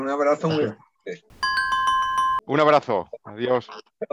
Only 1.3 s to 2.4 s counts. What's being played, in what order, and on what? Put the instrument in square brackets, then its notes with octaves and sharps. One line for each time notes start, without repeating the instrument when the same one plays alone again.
[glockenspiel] C6 G#6
G6
C6
C6
C6
C6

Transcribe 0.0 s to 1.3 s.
Un abrazo muy fuerte.